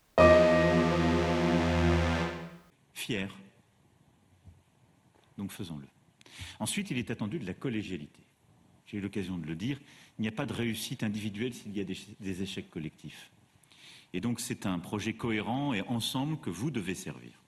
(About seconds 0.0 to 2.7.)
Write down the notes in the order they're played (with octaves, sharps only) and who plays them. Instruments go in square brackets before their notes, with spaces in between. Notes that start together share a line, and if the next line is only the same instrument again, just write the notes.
[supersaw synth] E2 F3 [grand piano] D#5 D6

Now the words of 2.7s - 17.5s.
fiers. Donc faisons-le. Ensuite, il est attendu de la collégialité j'ai eu l'occasion de le dire, il n'y a pas de réussite individuelle s'il y a des, échecs collectifs. Et donc c'est un projet cohérent et ensemble que vous devez servir